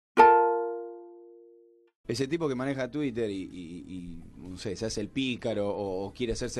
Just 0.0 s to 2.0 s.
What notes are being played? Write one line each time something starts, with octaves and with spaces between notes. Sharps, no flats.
F4 A#4 A5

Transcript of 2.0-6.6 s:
Ese tipo que maneja Twitter y, no sé, se hace el pícaro o, quiere hacerse